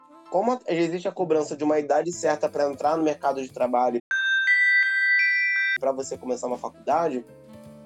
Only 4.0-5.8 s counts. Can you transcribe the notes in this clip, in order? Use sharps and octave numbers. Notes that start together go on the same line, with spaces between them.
G6
B6
B6
D7
G6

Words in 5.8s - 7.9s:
para você começar uma faculdade,